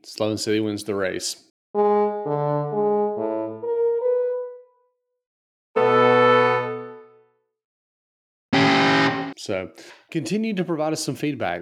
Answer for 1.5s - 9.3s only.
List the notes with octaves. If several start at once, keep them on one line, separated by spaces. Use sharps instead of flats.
G#3
D3
G#3
A2
A#4
B4
B2 B3 A4
C#4 G4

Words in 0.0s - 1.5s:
Slow and steady wins the race.